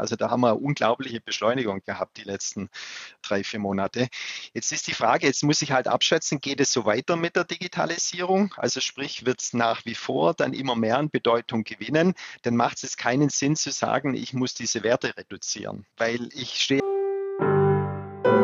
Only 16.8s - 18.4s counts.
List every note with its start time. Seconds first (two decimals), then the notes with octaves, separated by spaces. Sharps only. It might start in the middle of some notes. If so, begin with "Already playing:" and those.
Already playing: G4
17.39 G2 D3 G3
18.25 A2 G3 B3 B4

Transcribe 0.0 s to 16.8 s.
Also da haben wir eine unglaubliche Beschleunigung gehabt die letzten drei, vier Monate. Jetzt ist die Frage, jetzt muss ich halt abschätzen, geht es so weiter mit der Digitalisierung? Also sprich, wird es nach wie vor dann immer mehr an Bedeutung gewinnen? Dann macht es keinen Sinn zu sagen, ich muss diese Werte reduzieren, weil ich stehe